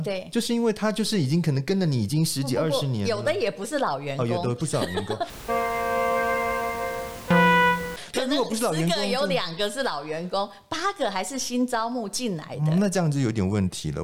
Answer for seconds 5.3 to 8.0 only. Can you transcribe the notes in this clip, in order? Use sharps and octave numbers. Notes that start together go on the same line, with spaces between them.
A#3 C5
F3 B4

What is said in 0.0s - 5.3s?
对对，就是因为他就是已经可能跟了你已经十几二十年了，有的也不是老员工，有的不是老员工。